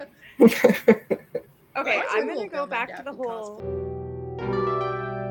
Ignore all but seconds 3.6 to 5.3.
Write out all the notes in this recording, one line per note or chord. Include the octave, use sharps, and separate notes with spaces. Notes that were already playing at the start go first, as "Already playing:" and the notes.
Already playing: E2 B2 F#3 G4
B1 B2 G3 A#4
D5
E5
G5